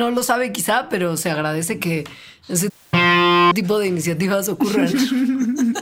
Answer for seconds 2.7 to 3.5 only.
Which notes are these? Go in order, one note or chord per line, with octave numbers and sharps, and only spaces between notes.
F3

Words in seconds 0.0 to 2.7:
no lo sabe quizá, pero se agradece que ese